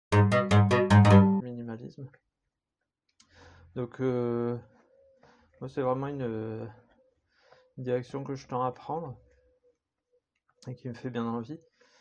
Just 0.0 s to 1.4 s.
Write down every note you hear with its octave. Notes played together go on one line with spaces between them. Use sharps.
G#2
B2
G#2
B2
G#2
G#2
G2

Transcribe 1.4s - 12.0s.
minimalisme. Donc moi c'est vraiment une, direction que je tends à prendre et qui me fait bien envie.